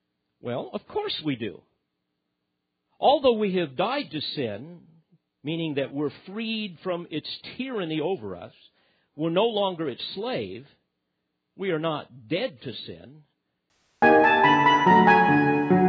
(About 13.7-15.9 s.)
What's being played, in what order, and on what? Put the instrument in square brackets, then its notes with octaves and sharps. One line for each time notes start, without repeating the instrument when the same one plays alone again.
[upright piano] A#3 D#4 G4 [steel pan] G#5
[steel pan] A5
[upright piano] D3 [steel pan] B5
[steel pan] B5
[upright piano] F#3 [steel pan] A#5
[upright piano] A3
[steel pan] G#5
[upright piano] D3
F#3